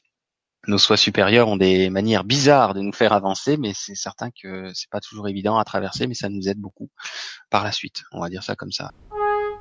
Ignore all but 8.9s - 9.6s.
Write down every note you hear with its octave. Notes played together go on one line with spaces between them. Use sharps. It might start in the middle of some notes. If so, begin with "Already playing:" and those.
G#4